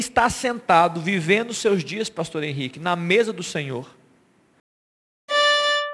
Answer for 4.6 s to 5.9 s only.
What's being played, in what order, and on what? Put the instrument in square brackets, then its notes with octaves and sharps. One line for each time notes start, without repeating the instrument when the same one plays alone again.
[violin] D5 A6